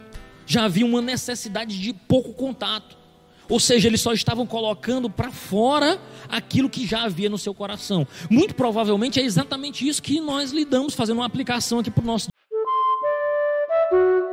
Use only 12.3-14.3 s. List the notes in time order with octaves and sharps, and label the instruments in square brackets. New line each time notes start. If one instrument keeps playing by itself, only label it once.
[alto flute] A4
C6
D5
E5
F#4